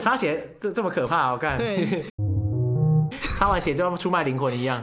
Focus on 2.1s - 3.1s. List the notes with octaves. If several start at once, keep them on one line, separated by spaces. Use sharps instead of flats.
G#2
F#2
G#2
B2
D#3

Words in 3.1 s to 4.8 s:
擦完鞋就要出卖灵魂一样。